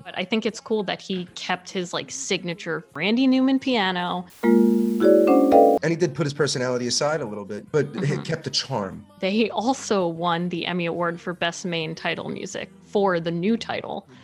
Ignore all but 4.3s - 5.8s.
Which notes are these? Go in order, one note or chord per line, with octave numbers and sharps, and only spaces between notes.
G#3 A#3 F4 A#4
E4 F#4 G#4 C#5 D5
C#4 D4 C5 F#5
A4 B4 D5 D#5 F5 G5